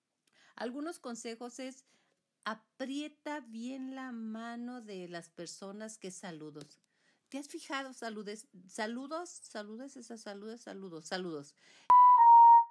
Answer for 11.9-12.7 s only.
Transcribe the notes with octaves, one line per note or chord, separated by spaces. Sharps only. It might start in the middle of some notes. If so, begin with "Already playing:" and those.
Already playing: B5
A#5